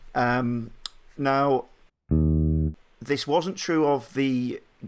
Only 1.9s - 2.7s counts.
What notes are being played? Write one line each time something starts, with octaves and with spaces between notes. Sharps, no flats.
D#2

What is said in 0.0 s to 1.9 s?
Um, now,